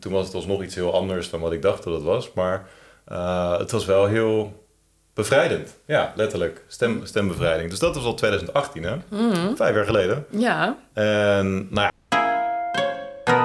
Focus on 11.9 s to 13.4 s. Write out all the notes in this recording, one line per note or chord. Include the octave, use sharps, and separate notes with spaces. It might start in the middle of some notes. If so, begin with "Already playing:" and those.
E4 G#4 A#4 F5
C5 C#5
B2 B3 A#4 A5 B5 D#6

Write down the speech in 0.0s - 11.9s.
toen was het alsnog iets heel anders dan wat ik dacht dat het was. Maar eh, het was wel heel bevrijdend. Ja, letterlijk. Stem, stembevrijding. Dus dat was al 2018, hè? Vijf jaar geleden. Ja, En nou